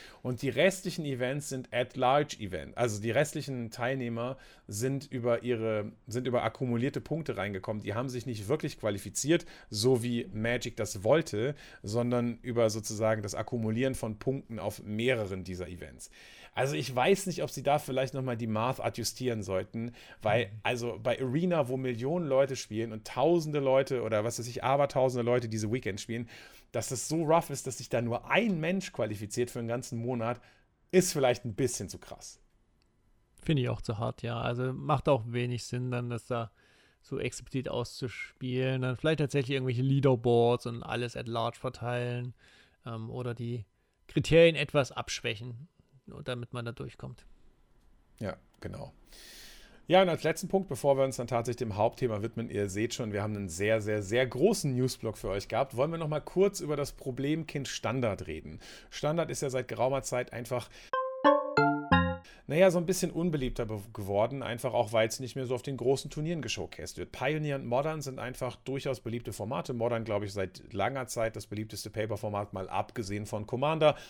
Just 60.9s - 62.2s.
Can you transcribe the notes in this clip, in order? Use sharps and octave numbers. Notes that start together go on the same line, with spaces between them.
C5
D4 C5 C#5
D3 A4 F5
F2 C5 G#5 F6 A#6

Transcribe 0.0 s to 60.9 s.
Und die restlichen Events sind At-Large-Events. Also die restlichen Teilnehmer sind über ihre, sind über akkumulierte Punkte reingekommen. Die haben sich nicht wirklich qualifiziert, so wie Magic das wollte, sondern über sozusagen das Akkumulieren von Punkten auf mehreren dieser Events. Also ich weiß nicht, ob sie da vielleicht nochmal die Math adjustieren sollten, weil also bei Arena, wo Millionen Leute spielen und tausende Leute oder was weiß ich, abertausende Leute diese Weekend spielen, dass es so rough ist, dass sich da nur ein Mensch qualifiziert für einen ganzen Monat, ist vielleicht ein bisschen zu krass. Finde ich auch zu hart, ja. Also macht auch wenig Sinn, dann das da so explizit auszuspielen. Dann vielleicht tatsächlich irgendwelche Leaderboards und alles at large verteilen ähm, oder die Kriterien etwas abschwächen, damit man da durchkommt. Ja, genau. Ja, und als letzten Punkt, bevor wir uns dann tatsächlich dem Hauptthema widmen, ihr seht schon, wir haben einen sehr, sehr, sehr großen Newsblock für euch gehabt, wollen wir nochmal kurz über das Problemkind Standard reden. Standard ist ja seit geraumer Zeit einfach,